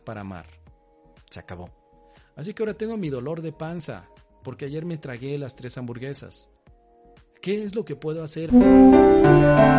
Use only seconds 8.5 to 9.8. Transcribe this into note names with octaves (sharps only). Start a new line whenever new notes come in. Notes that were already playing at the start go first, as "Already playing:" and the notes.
B3
G3 C4
D4 E4 G4
D3 F4
D5
A3 C4 E5